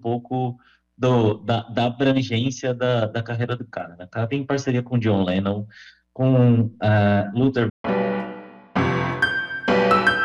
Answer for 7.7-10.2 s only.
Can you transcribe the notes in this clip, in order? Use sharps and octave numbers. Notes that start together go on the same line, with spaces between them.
B1 B2 G3
G1 F2 C3
G6
B1 B2 G3
E6
G6